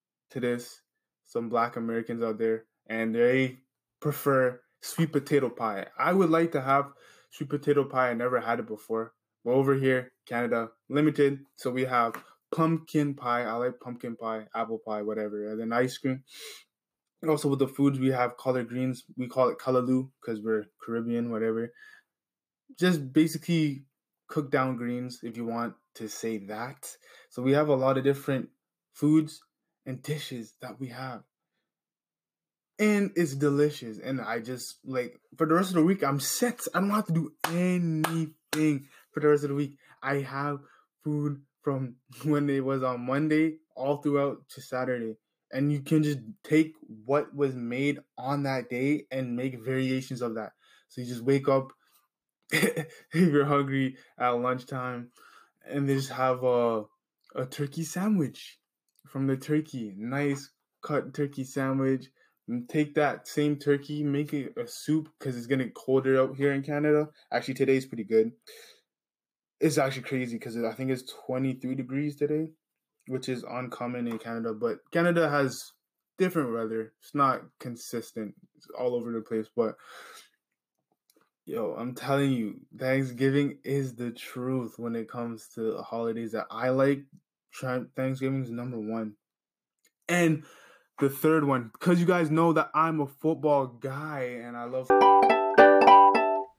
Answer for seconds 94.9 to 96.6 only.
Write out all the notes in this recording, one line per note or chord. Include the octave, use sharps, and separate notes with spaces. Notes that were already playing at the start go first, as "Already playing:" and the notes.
Already playing: D4 G4 B4
G5 B5
G5
E5 A5
D4 G4 B4 D5 G5
A5
G5 B5
E5 A5